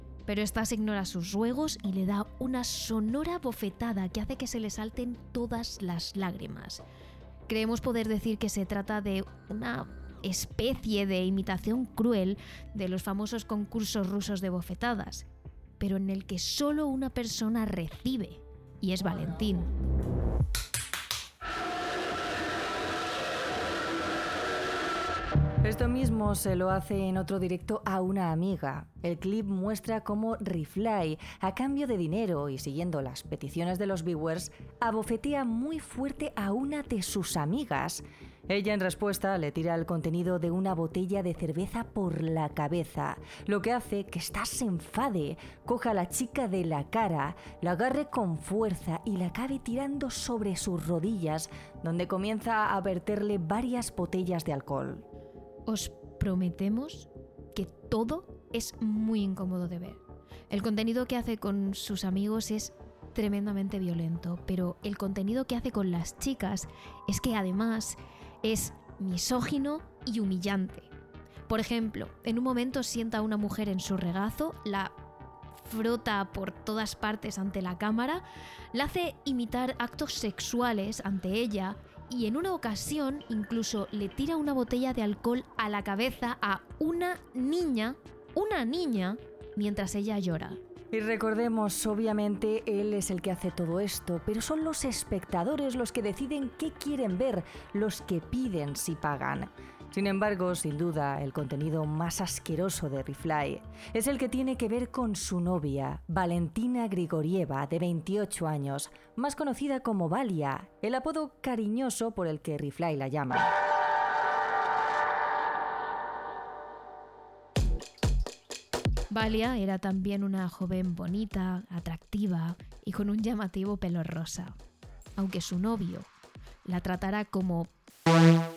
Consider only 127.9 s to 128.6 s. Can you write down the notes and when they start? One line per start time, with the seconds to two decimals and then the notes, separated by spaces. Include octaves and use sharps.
128.06 E3